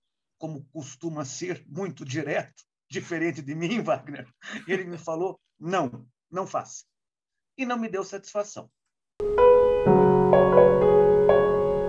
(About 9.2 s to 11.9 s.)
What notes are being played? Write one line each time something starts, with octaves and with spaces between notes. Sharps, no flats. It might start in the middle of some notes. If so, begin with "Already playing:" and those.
Already playing: G#4
B4
C#3 F#3
C#5
B4
C#5
G#4
C#5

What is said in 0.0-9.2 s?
como costuma ser muito direto, diferente de mim, Wagner, ele me falou: não, não faça. E não me deu satisfação.